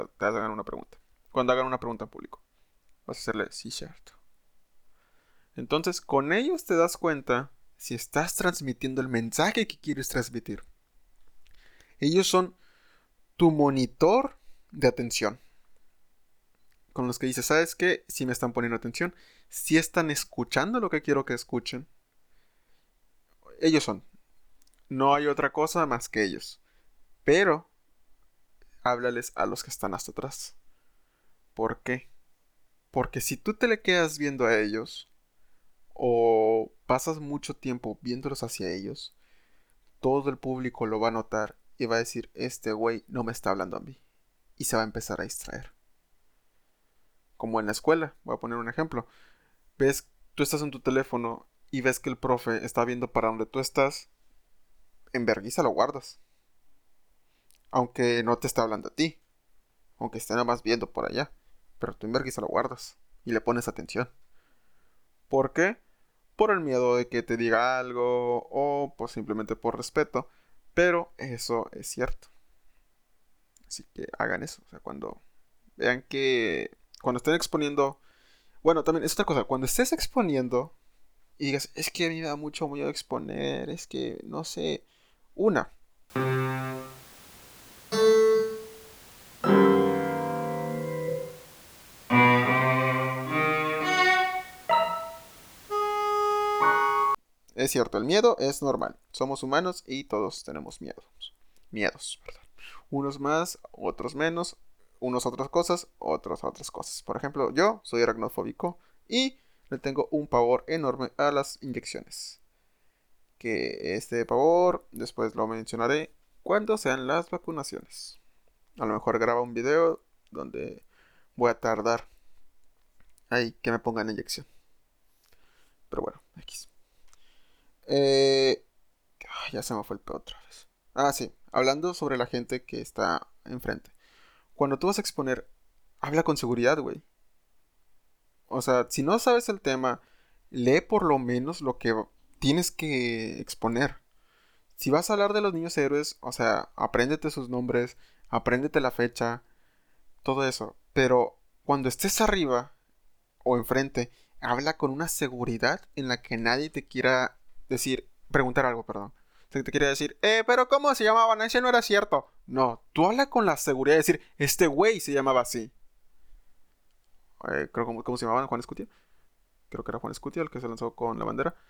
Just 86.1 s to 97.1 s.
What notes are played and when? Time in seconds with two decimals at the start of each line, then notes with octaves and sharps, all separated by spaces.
86.15 C3
87.92 A3
89.44 F#2 D#3 G3 A#3 B4 C5 E6
92.10 B2
92.47 C3
93.27 D#3
93.83 F#4
94.69 E5 A#5 E6
95.70 G#4
96.60 A#5 C#6 F#6